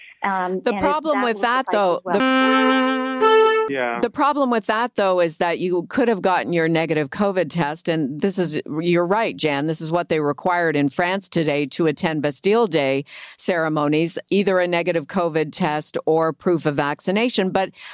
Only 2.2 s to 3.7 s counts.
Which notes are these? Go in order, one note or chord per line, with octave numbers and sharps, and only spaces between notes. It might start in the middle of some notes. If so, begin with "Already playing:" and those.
Already playing: C4
A4
A4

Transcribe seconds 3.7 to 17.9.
the, Yeah. the problem with that, though, is that you could have gotten your negative COVID test. And this is, you're right, Jan. This is what they required in France today to attend Bastille Day ceremonies, either a negative COVID test or proof of vaccination. But